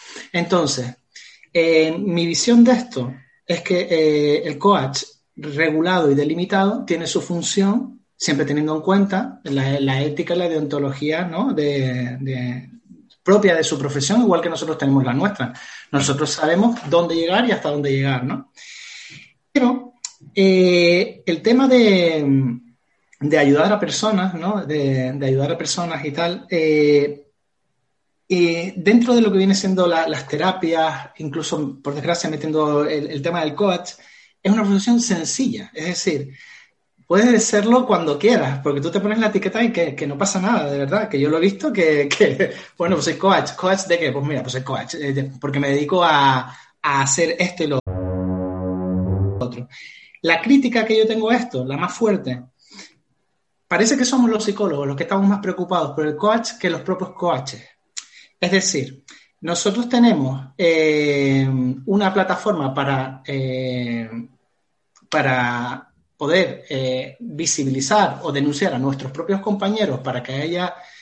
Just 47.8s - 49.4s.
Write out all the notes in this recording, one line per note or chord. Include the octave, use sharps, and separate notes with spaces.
F#2
G2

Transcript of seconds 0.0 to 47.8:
Entonces, eh, mi visión de esto es que eh, el coach regulado y delimitado tiene su función, siempre teniendo en cuenta la, ética y la deontología ¿no? de, propia de su profesión, igual que nosotros tenemos la nuestra. Nosotros sabemos dónde llegar y hasta dónde llegar, ¿no? Pero eh, el tema de, de, ayudar a personas, ¿no? De, ayudar a personas y tal, eh, dentro de lo que viene siendo las terapias, incluso por desgracia metiendo el, tema del coach, es una profesión sencilla. Es decir, puedes serlo cuando quieras, porque tú te pones la etiqueta y que, no pasa nada, de verdad, que yo lo he visto que, bueno, pues soy coach. ¿Coach de qué? Pues mira, pues soy coach, eh, porque me dedico a, a hacer esto y lo